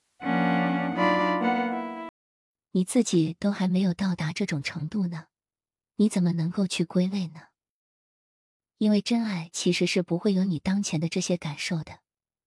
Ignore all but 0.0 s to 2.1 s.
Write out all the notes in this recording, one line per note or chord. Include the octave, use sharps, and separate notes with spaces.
F3 A#3 C#4 D4 F#5
F#3 D4 D#4 F4 D5 B5
A#3 B3 F#5
E4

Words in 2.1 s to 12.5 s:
你自己都还没有到达这种程度呢，你怎么能够去归类呢？因为真爱其实是不会有你当前的这些感受的，